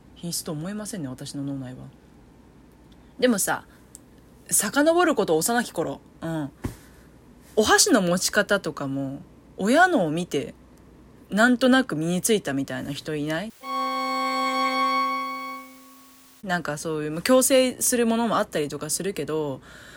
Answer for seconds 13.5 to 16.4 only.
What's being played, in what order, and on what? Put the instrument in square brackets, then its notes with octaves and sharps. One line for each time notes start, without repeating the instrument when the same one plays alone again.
[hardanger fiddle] C4 C#6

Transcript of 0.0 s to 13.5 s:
品質と思えませんね私の脳内は。でもさ遡ること幼き頃。うん。お箸の持ち方とかも親のを見てなんとなく身についたみたいな人いない？